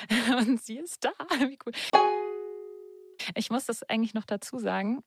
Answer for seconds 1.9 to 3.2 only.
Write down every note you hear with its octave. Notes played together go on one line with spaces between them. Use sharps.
F#4 G#4 G#5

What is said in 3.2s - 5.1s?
Ich muss das eigentlich noch dazu sagen.